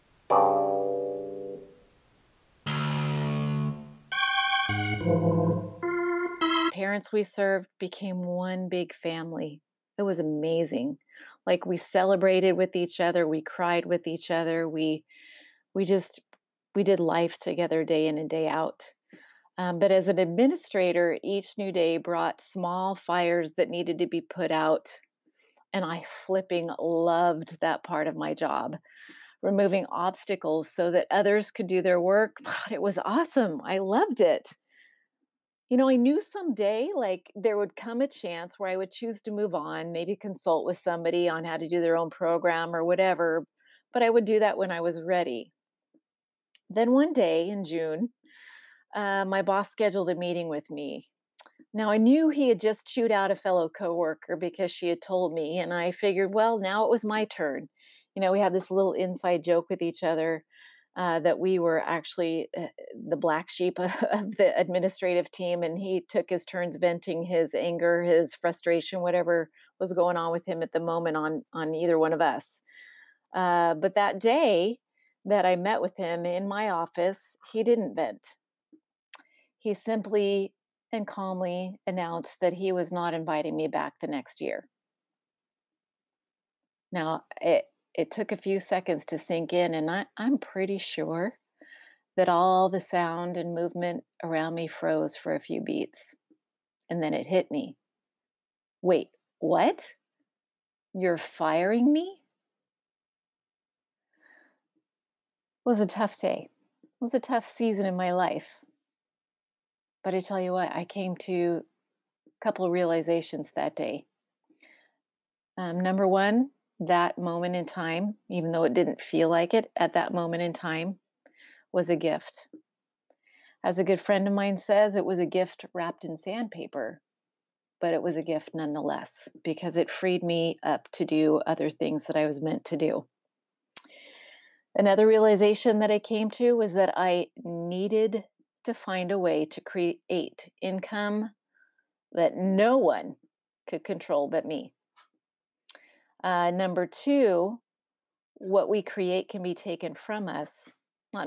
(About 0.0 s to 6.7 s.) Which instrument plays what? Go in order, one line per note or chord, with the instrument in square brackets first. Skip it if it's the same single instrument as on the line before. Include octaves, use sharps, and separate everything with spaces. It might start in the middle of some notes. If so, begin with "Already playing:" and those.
[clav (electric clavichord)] G2 C#3 D5
[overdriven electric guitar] D2
[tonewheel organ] G5 C#6 G6
G#2 F#5
G#2 E3 F3
F4
E4 C6 E6